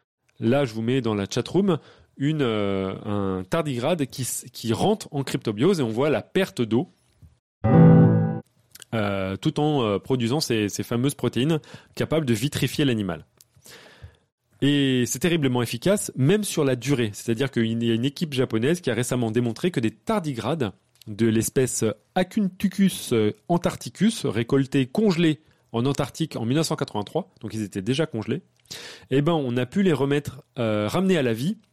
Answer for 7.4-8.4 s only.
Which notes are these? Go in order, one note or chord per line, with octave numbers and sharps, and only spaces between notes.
A2 C3 E3